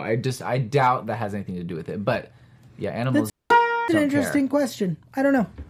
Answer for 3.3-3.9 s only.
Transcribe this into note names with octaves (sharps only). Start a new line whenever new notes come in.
A#4